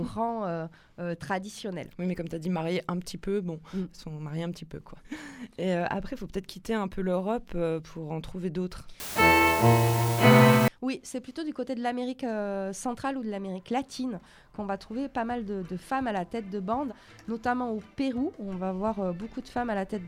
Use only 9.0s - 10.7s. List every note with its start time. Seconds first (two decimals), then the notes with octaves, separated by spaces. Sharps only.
9.17 E2 A4
9.60 A#2
10.20 C3 A3 B3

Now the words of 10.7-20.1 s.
Oui, c'est plutôt du côté de l'Amérique centrale ou de l'Amérique latine qu'on va trouver pas mal de, de femmes à la tête de bande, notamment au Pérou. On va voir beaucoup de femmes à la tête